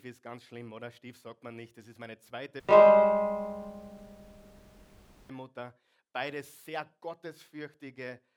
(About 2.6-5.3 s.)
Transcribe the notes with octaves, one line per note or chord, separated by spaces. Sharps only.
G3 G#3 C5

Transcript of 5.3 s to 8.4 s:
Mutter. Beide sehr gottesfürchtige